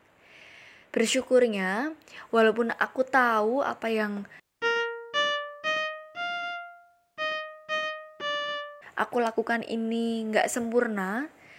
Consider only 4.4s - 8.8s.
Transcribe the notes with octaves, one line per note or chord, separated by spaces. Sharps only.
A#4
D5
D#5
F5
D#5
D#5
D5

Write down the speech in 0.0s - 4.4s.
Bersyukurnya, walaupun aku tahu apa yang